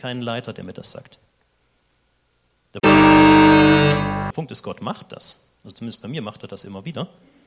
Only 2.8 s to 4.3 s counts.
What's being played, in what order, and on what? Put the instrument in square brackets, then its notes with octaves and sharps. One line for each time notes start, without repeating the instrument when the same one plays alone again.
[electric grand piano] G1 G3 [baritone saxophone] D#4 [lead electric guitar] A4 D5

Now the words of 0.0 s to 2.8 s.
keinen Leiter, der mir das sagt. Der